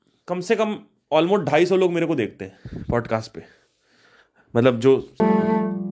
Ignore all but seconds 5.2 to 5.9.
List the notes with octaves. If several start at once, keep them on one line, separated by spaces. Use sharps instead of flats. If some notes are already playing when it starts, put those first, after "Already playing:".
Already playing: F3 G3 A3
G3